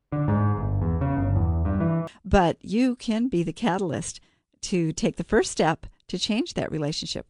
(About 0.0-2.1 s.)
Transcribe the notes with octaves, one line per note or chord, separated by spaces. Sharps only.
D3
G#2
G1
E2
C#3
G1
E2
G2
E3